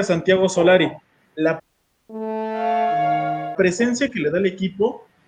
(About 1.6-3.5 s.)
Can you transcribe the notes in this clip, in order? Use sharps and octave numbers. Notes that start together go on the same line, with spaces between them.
A3
C#5 F5
D#3